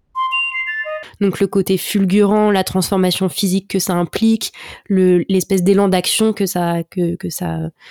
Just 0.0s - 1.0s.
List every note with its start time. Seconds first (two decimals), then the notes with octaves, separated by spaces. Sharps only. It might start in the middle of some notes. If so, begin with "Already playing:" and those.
0.16 C6
0.32 F7
0.53 C7
0.67 A6
0.85 D#5